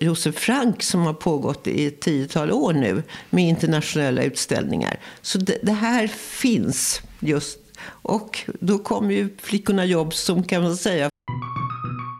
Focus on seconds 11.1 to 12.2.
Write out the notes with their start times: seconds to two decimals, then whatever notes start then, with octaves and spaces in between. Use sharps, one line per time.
11.28 B2 B5
11.42 C#6
11.56 B2 C#6
11.70 D#6
11.84 B2 D#6
11.99 C#6